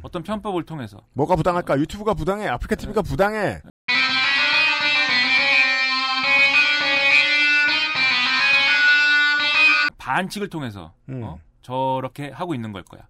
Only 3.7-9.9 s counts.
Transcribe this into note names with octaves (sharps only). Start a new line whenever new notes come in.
B3
C4
C4
C#4
D4
D#4
D4
D4
C4
B3
C4
C#4
C4
C#4
C#4
D4
C#4
C#4
D4
D#4
C4
B3
C4
C#4
C#4
D4
D4
D#4
D4